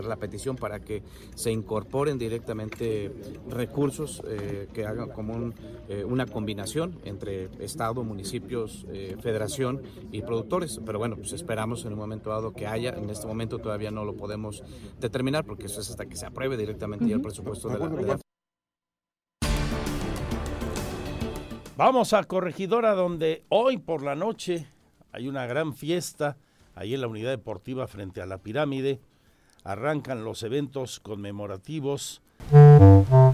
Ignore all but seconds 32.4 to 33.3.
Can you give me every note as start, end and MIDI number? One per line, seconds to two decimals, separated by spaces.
32.52 32.76 50
32.79 32.99 43
33.09 33.28 48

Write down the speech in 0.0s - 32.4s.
la petición para que se incorporen directamente recursos eh, que hagan como eh, una combinación entre Estado, municipios, eh, federación y productores. Pero bueno, pues esperamos en un momento dado que haya. En este momento todavía no lo podemos determinar porque eso es hasta que se apruebe directamente ya el presupuesto de la, de la Vamos a Corregidora donde hoy por la noche hay una gran fiesta ahí en la unidad deportiva frente a la pirámide. Arrancan los eventos conmemorativos